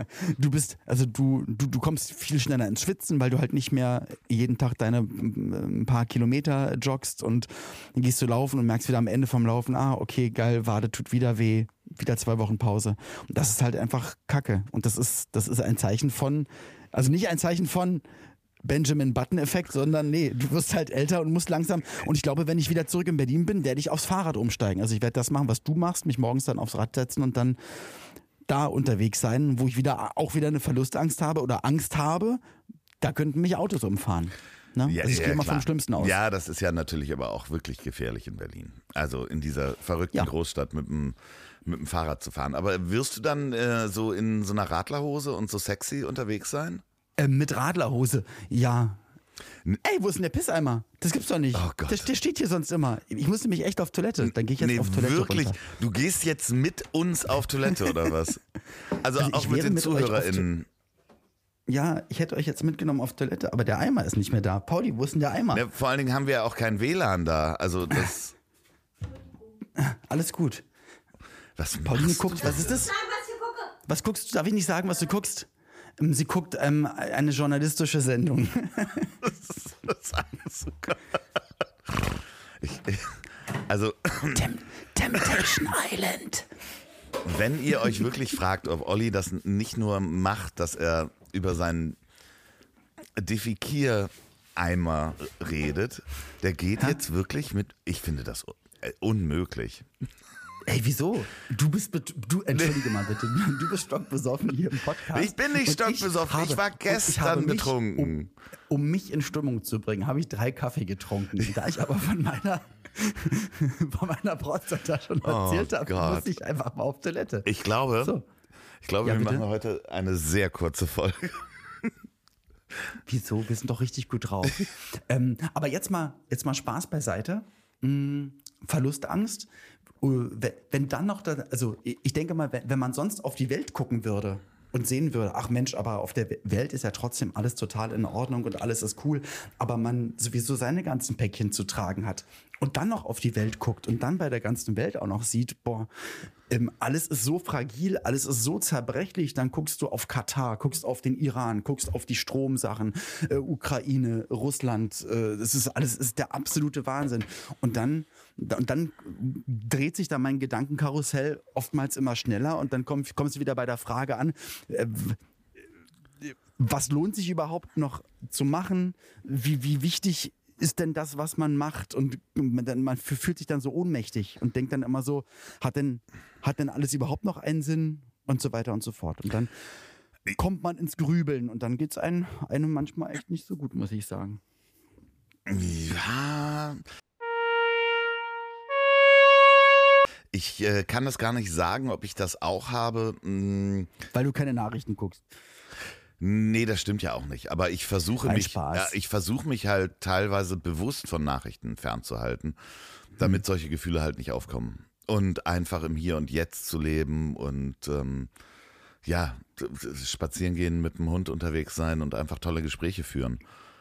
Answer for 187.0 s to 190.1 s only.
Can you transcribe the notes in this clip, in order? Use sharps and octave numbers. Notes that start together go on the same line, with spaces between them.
A#4
C#5